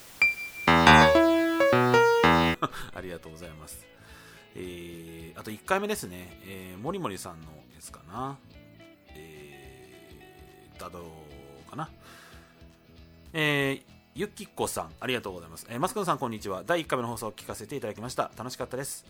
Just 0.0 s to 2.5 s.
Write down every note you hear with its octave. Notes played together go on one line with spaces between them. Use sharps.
D7
E2
D#2
C#5
E4
C#5
B2
A#4
E2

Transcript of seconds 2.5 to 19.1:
ありがとうございます えー、あと1回目ですね、えー、もりもりさんのやつかな、えー、だどかな、えー、ゆきこさん、ありがとうございます。えー、マスクのさん、こんにちは。第1回目の放送を聞かせていただきました。楽しかったです。